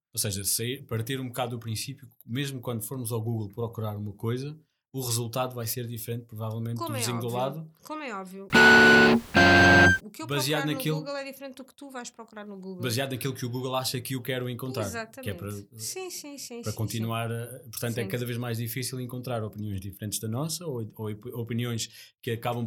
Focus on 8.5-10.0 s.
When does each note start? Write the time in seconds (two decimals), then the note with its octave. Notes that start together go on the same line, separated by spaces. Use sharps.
8.55 A#3 F#4 A4 F#6
9.36 F#2 C#4 F4 G6